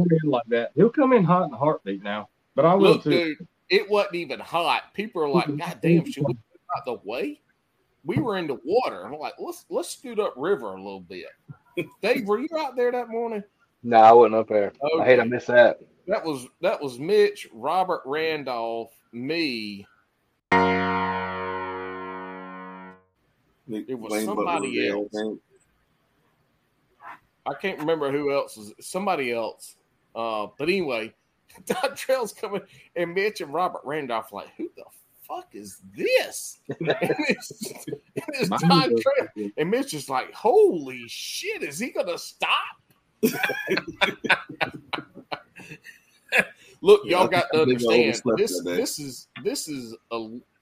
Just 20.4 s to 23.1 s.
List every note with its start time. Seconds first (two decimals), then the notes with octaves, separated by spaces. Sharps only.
20.52 F#2 A#4 F5 A#5 A#6 C7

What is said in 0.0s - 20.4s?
like that. He'll come in hot in a heartbeat now. But I will Look, too. dude, it wasn't even hot. People are like, God damn, should we get out the way? We were in the water. I'm like, let's let's scoot up river a little bit. Dave, were you out there that morning? No, I wasn't up there. I hate I Okay. missed that. That was that was Mitch, Robert Randolph, me.